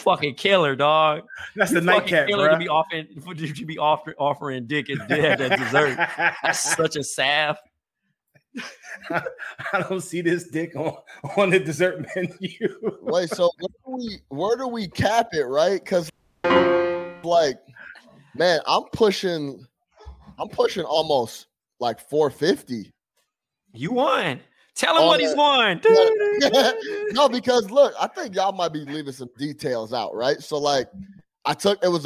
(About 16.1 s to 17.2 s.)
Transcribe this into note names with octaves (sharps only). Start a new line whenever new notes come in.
F3
F#2
F3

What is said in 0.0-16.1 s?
fucking killer, dog. That's you the nightcap, killer bro. to be offering to be offer, offering dick and dead at dessert. That's such a salve. I, I don't see this dick on on the dessert menu. Wait, so where do we where do we cap it, right? Because